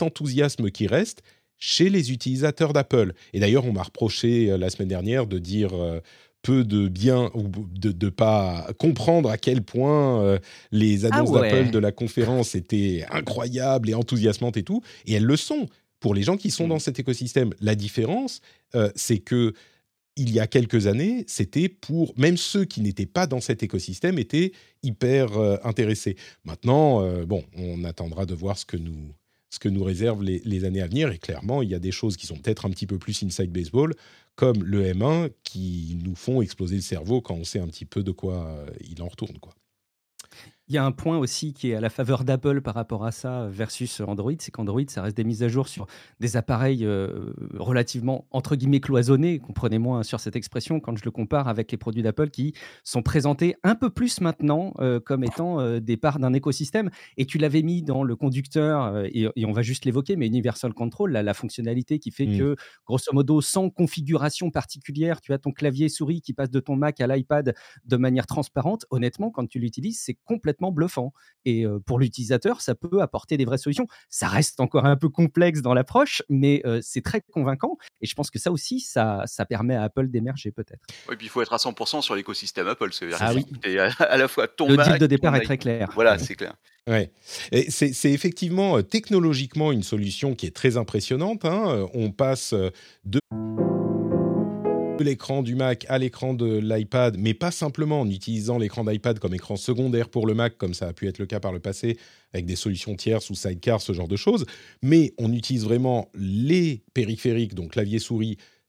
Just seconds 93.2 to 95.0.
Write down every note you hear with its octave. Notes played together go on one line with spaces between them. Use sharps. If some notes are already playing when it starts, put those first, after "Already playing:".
A2
E3 G3 C4 F4
A2
E3 G3 C4 F4
G#3
B3 E4 G#4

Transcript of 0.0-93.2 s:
enthousiasme qui reste chez les utilisateurs d'Apple. Et d'ailleurs, on m'a reproché la semaine dernière de dire peu de bien ou de ne pas comprendre à quel point euh, les ah annonces d'Apple de la conférence étaient incroyables et enthousiasmantes et tout. Et elles le sont pour les gens qui sont mm. dans cet écosystème. La différence, euh, c'est que il y a quelques années, c'était pour même ceux qui n'étaient pas dans cet écosystème étaient hyper euh, intéressés. Maintenant, bon, on attendra de voir ce que nous ce que nous réservent les, les, années à venir. Et clairement, il y a des choses qui sont peut-être un petit peu plus inside baseball, comme le M1 qui nous font exploser le cerveau quand on sait un petit peu de quoi euh, il en retourne. Quoi. Il y a un point aussi qui est à la faveur d'Apple par rapport à ça versus Android, c'est qu'Android, ça reste des mises à jour sur des appareils euh, relativement, entre guillemets, cloisonnés, comprenez-moi sur cette expression, quand je le compare avec les produits d'Apple qui sont présentés un peu plus maintenant euh, comme étant euh, des parts d'un écosystème. Et tu l'avais mis dans le conducteur, et, on va juste l'évoquer, mais Universal Control, la, fonctionnalité qui fait mmh. que, grosso modo, sans configuration particulière, tu as ton clavier souris qui passe de ton Mac à l'iPad de manière transparente. Honnêtement, quand tu l'utilises, c'est complètement bluffant. Et pour l'utilisateur, ça peut apporter des vraies solutions. Ça reste encore un peu complexe dans l'approche, mais c'est très convaincant. Et je pense que ça aussi, ça, ça permet à Apple d'émerger peut-être. Oui, puis il faut être à 100% sur l'écosystème Apple. C'est ah oui. à, la fois ton Le deal de départ est très clair. Voilà, c'est clair. Ouais. C'est effectivement technologiquement une solution qui est très impressionnante. Hein. On passe de